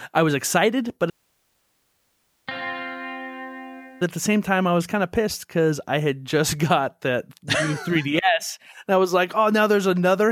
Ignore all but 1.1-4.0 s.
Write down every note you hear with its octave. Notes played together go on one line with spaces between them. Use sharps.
C4 F4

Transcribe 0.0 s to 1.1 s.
I was excited, but